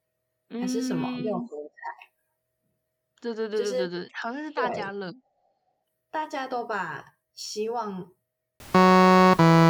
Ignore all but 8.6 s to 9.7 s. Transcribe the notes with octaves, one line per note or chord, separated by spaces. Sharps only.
F#3
E3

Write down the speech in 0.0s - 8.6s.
还是什么六合彩？对对对对对对，好像是大家乐。大家都把希望